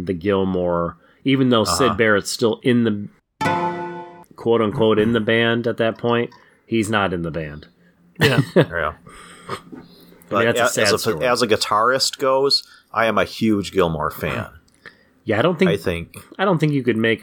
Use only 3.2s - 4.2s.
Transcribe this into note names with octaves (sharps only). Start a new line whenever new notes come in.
F3 A4 B4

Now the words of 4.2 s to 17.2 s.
quote unquote in the band at that point, he's not in the band. Yeah. Yeah. But that's a a- sad as, a, as a guitarist goes, I am a huge Gilmour uh-huh. fan. Yeah, I don't think I think I, don't think you could make